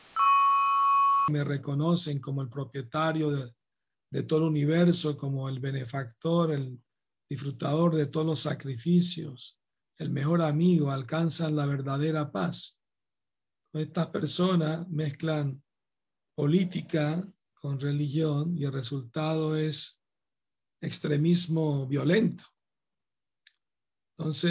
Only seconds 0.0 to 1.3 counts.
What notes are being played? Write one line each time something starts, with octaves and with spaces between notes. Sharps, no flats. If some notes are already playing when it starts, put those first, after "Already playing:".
C#6 E6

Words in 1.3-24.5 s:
me reconocen como el propietario de, de todo el universo, como el benefactor, el disfrutador de todos los sacrificios, el mejor amigo, alcanzan la verdadera paz. Estas personas mezclan política con religión y el resultado es extremismo violento. Entonces